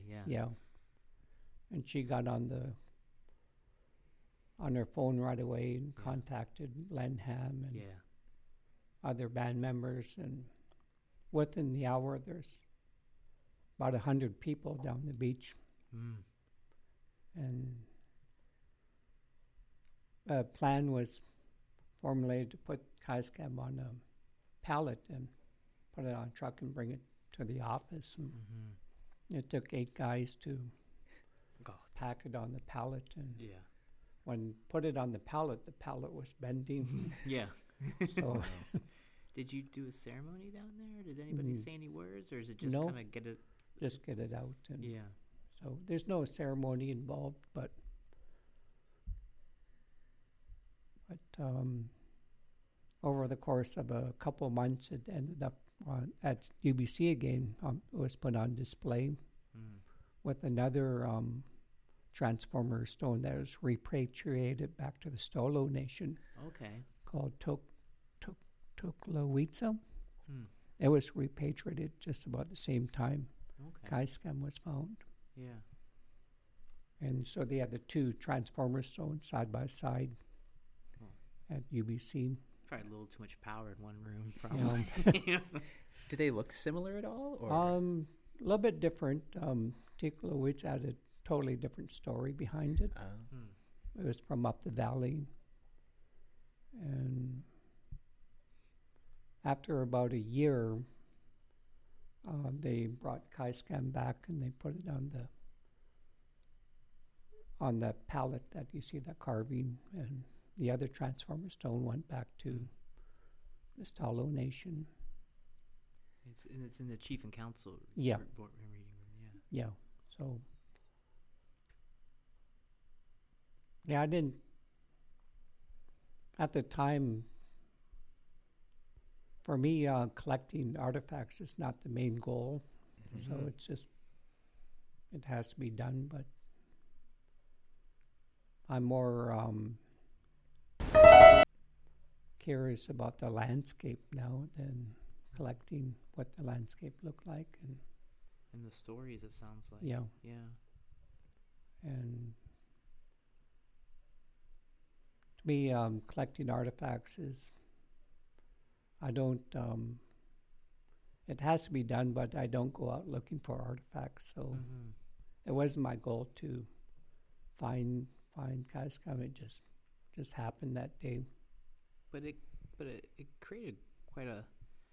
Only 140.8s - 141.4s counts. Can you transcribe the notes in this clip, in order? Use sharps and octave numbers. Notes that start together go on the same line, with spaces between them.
D#5
E5
F#5
E5